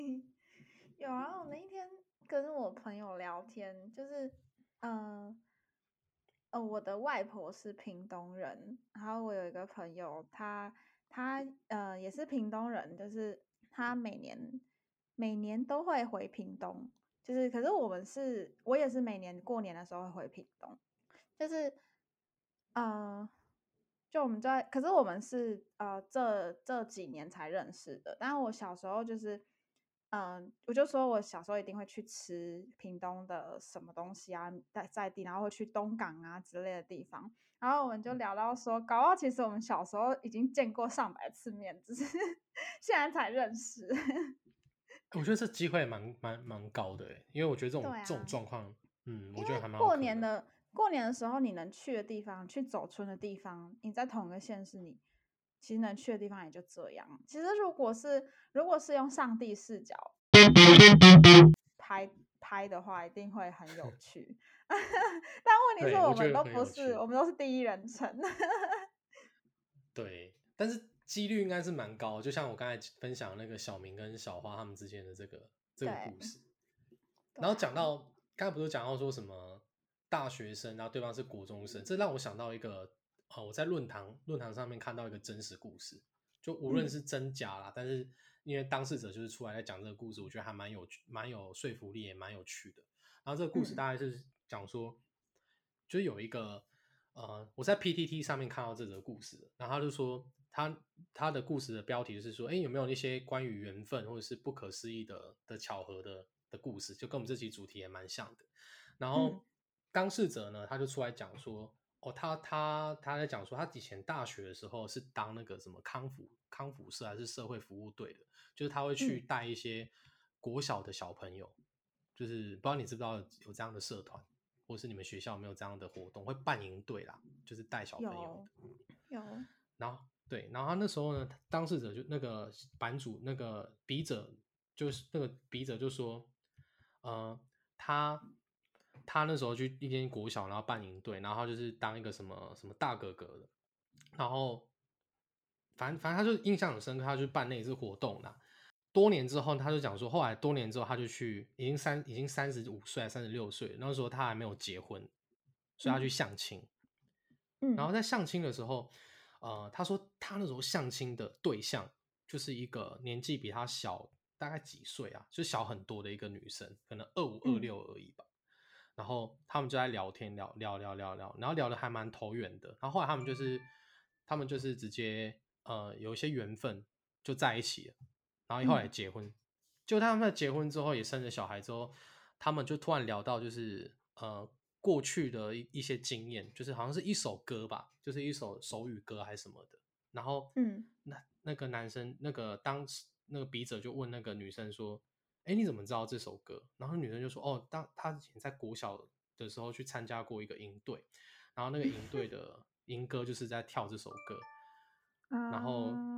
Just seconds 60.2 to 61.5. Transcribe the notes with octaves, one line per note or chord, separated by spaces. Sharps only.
G#3
F3
G#3
F#3
F3